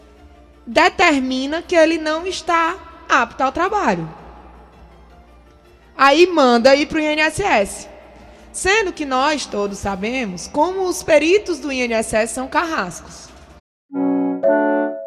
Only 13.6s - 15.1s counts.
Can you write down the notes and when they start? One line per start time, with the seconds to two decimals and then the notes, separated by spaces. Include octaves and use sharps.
13.92 B2 F#3 C#4
14.43 F#3 A3 D4 A4 C#5 E5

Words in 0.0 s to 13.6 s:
determina que ele não está apto ao trabalho. Aí manda ir para o INSS. Sendo que nós todos sabemos como os peritos do INSS são carrascos.